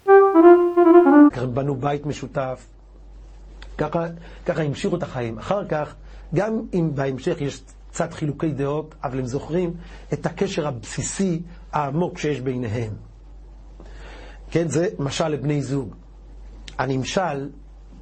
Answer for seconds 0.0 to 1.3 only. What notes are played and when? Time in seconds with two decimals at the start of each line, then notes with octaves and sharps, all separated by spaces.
0.08 G4
0.35 E4
0.42 F4
0.77 F4
0.85 E4
0.93 F4
1.06 C#4
1.11 D4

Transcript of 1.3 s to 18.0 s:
כך הם בנו בית משותף, ככה, ככה המשיכו את החיים. אחר כך, גם אם בהמשך יש קצת חילוקי דעות, אבל הם זוכרים את הקשר הבסיסי העמוק שיש ביניהם. כן, זה משל לבני זוג. הנמשל